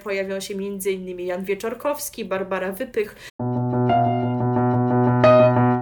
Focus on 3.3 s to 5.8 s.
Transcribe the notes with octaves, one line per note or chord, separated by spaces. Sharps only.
B2
B2
B2
B2 F5
B2
B2
B2
B2
B2
B2
B2
B2 D#5
B2
B2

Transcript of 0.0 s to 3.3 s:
pojawią się m.in. Jan Wieczorkowski, Barbara Wypych,